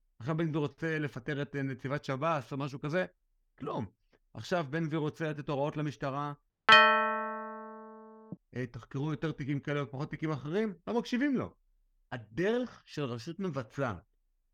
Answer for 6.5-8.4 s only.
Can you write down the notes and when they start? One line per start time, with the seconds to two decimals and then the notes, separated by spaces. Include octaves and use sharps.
6.69 A3 D#5